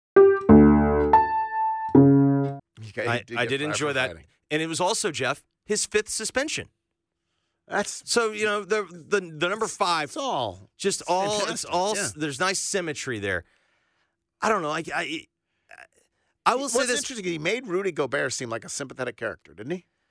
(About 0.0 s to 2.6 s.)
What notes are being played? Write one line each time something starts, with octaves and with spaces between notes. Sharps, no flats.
G4
D2
A5
C#3